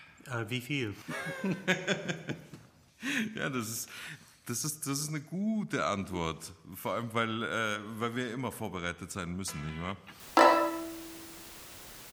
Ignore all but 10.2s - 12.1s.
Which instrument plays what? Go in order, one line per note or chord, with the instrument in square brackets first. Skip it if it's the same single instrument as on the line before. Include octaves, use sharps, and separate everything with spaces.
[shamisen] E4 D5 E5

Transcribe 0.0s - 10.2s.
Äh, wie viel? Ja, das ist, das ist, das ist eine gute Antwort. Vor allem, weil, äh, weil wir immer vorbereitet sein müssen, nicht wahr?